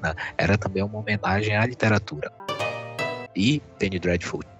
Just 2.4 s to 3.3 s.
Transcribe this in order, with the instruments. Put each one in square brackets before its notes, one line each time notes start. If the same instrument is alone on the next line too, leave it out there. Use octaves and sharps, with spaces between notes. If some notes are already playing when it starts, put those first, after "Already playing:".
Already playing: [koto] G3
D5
A#2 D#5
B3 E5